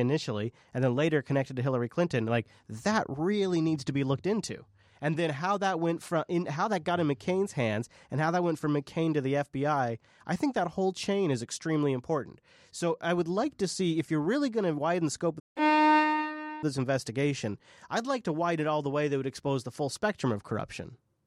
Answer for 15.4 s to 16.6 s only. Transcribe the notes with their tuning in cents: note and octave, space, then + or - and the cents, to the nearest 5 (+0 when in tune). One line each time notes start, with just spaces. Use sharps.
D#4 -30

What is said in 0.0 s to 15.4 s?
initially, and then later connected to Hillary Clinton, like that really needs to be looked into. And then how that went from in how that got in McCain's hands and how that went from McCain to the FBI, I think that whole chain is extremely important. So I would like to see if you're really going to widen the scope of